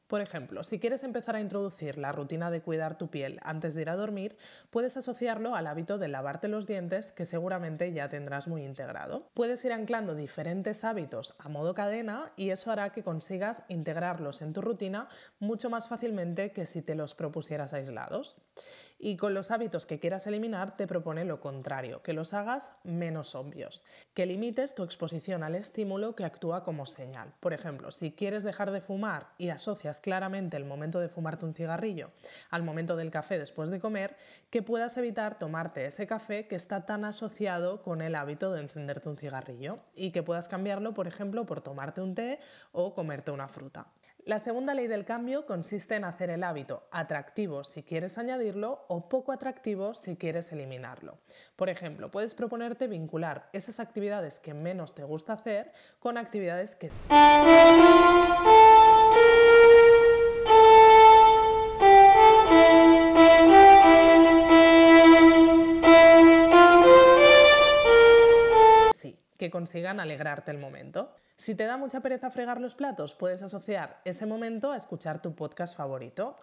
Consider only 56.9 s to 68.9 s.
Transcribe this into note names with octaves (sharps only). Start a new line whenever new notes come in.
D4
E4
F4
A4
A#4
A4
G4
A4
E4
E4
G4
E4
E4
E4
F4
C5
D5
A#4
A4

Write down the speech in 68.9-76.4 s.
sí, que consigan alegrarte el momento. Si te da mucha pereza fregar los platos, puedes asociar ese momento a escuchar tu podcast favorito.